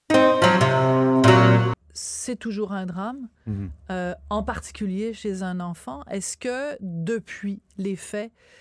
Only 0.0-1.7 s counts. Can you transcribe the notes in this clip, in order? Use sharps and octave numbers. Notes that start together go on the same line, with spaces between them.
C4 D#4
F3 F#3
C3
A#2 F#3